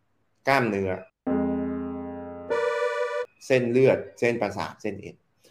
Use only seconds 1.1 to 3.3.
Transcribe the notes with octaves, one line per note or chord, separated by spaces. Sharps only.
F2 G#3
A#4 B4 D5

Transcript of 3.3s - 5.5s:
เส้นเลือด เส้นประสาทเส้นเอ็น